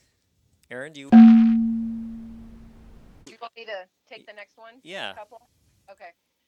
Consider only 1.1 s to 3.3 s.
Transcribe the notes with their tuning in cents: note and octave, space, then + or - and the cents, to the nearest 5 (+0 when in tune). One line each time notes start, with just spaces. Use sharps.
A#3 -45